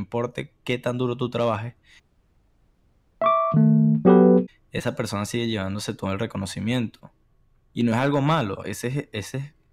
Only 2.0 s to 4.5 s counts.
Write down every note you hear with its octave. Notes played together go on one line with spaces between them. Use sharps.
E5 C#6 D6
D#3 A3
F#3 B3 G4 A4 B4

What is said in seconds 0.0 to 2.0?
importe qué tan duro tú trabajes,